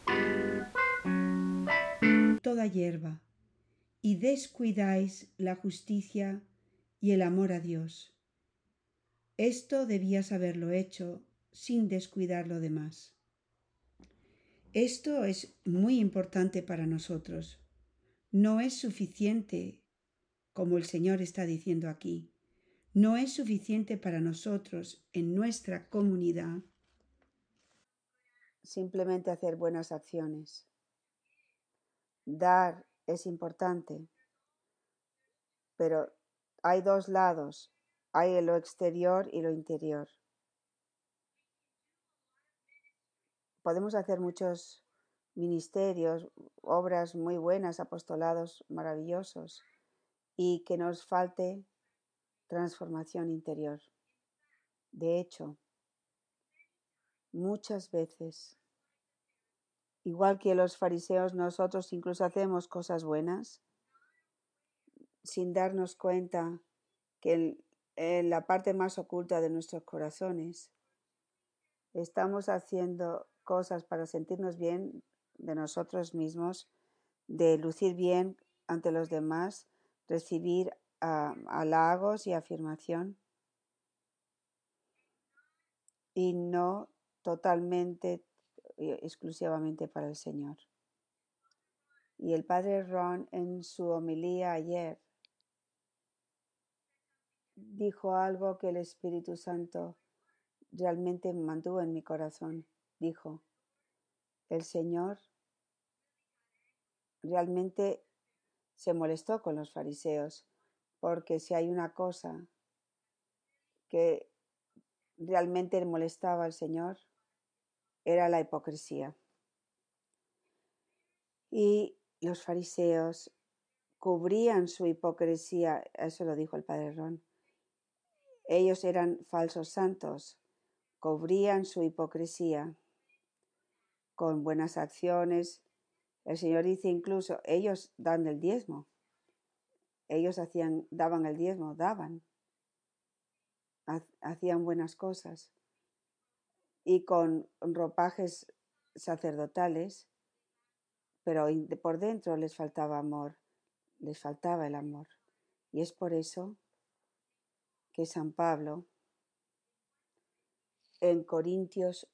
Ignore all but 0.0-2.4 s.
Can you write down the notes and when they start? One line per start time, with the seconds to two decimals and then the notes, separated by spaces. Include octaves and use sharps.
0.07 G2 G#3 B3 F4 G4 B5
0.75 B4 C5
1.05 F#3 C#4
1.67 D5 E5 A#5 B5
2.02 A3 D4 A4 B4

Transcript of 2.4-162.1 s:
toda hierba, y descuidáis la justicia y el amor a Dios. Esto debías haberlo hecho sin descuidar lo demás. Esto es muy importante para nosotros. No es suficiente, como el Señor está diciendo aquí, no es suficiente para nosotros en nuestra comunidad simplemente hacer buenas acciones. Dar es importante, pero hay dos lados, hay lo exterior y lo interior. Podemos hacer muchos ministerios, obras muy buenas, apostolados maravillosos, y que nos falte transformación interior. De hecho, muchas veces, igual que los fariseos, nosotros incluso hacemos cosas buenas, sin darnos cuenta que en la parte más oculta de nuestros corazones estamos haciendo cosas para sentirnos bien de nosotros mismos, de lucir bien ante los demás, recibir ah, halagos y afirmación y no totalmente eh, exclusivamente para el Señor. Y el padre Ron en su homilía ayer dijo algo que el Espíritu Santo realmente mantuvo en mi corazón. Dijo, el Señor realmente se molestó con los fariseos, porque si hay una cosa que realmente molestaba al Señor, era la hipocresía. Y los fariseos cubrían su hipocresía, eso lo dijo el padre Ron, ellos eran falsos santos, cubrían su hipocresía con buenas acciones. El Señor dice incluso, ellos dan el diezmo. Ellos hacían, daban el diezmo, daban. Hacían buenas cosas. Y con ropajes sacerdotales, pero por dentro les faltaba amor, les faltaba el amor. Y es por eso que San Pablo en Corintios